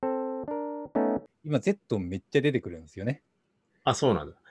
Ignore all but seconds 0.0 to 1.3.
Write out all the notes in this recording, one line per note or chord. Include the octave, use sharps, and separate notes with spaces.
C4 A4
D4 A#4
A3 B3 C#4 D#4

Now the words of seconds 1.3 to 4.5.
今ゼットンめっちゃ出てくるんですよね。あ、そうなんだ。